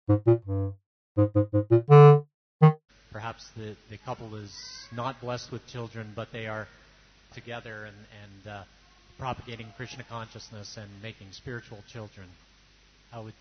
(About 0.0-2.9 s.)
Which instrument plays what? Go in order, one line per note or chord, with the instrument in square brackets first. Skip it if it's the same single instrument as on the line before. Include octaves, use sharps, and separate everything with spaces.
[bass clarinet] G#2
A#2
G2
G#2
G#2
G#2
A#2
D3
D#3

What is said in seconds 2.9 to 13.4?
perhaps the, the couple is not blessed with children, but they are together and, and uh, propagating Krishna consciousness and making spiritual children? How would.